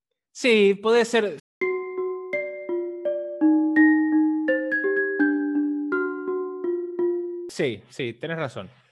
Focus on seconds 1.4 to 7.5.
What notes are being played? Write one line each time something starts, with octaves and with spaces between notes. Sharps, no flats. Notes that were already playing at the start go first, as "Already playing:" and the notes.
F#4 C7
F#4
D5 C7
F4
D5
D#4
D#4 A#6
D#4
C5 A6
G#6
G4
G#6
D4 G6
D4
F#4 F6
F#4
F4
F4